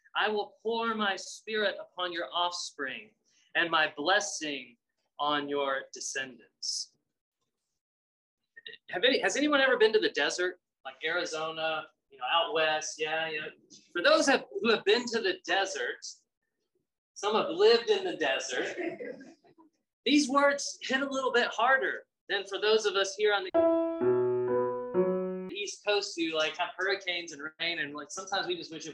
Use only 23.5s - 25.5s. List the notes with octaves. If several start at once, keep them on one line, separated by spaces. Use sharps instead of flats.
E4
B2
B3
F#3